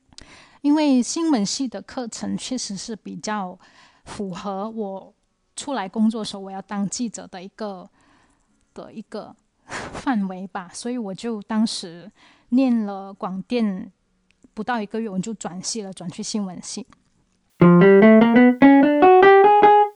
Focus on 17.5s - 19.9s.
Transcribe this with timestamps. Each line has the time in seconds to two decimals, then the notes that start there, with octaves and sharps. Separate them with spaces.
17.62 F3
17.81 G3
18.02 A3
18.21 A#3
18.36 B3
18.62 C#4
18.83 D4
19.02 F#4
19.23 G4
19.44 G#4
19.63 G#4